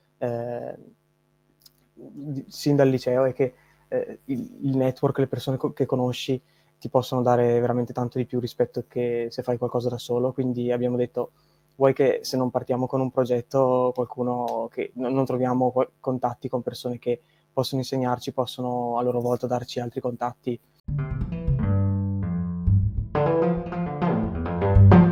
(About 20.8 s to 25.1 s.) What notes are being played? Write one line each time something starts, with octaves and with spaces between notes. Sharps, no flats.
D3
C3
A#2
F3
E3
C3
A2
G2
F2
G2
A2
A2
D3
E3
F3
F3
E3
F3
D3
F3
A2
F2
E2
F2
G2
G2
F3